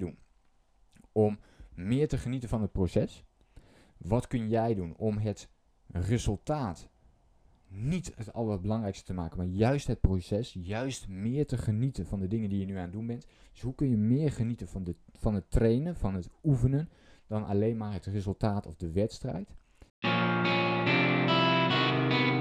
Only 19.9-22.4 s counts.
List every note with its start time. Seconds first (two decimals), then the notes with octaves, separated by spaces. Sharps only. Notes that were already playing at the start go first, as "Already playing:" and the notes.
20.04 A#2 F3 C#4
20.45 C#4
20.86 C3 F3 D4
21.28 E4
21.70 C3 D#3 F#4
22.11 B3